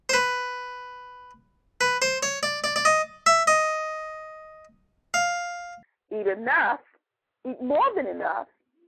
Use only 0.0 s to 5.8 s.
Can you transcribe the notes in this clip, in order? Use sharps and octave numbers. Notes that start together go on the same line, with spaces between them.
C5
B4
B4
C5
C#5
D5
D5
D5
D#5
E5
D#5
F5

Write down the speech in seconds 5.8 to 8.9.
eat enough, more than enough,